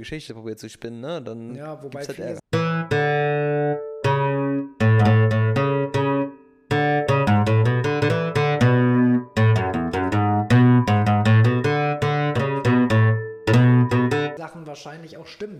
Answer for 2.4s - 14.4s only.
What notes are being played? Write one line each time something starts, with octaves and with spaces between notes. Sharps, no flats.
E3
D3
C#3
A2
G#2
A2
A2
C#3
C#3
D3
C#3
G#2
A2
B2
D3
D3
E3
D3
B2
A2
F#2
E2
F#2
G#2
B2
G#2
G#2
A2
B2
D3
D3
B2
C#3
B2
A2
A2
B2
B2
D3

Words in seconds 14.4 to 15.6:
Sachen wahrscheinlich auch stimmen.